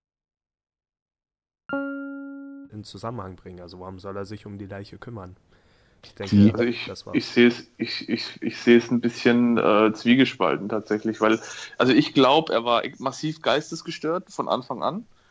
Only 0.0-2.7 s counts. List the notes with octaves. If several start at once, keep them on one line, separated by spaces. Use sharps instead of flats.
C#4 F6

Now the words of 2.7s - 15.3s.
in Zusammenhang bringen. Also warum soll er sich um die Leiche kümmern? Ich denke, also ich, ich sehe es, ich, ich, ich sehe es ein bisschen äh, zwiegespalten tatsächlich, weil, also ich glaube, er war massiv geistesgestört von Anfang an.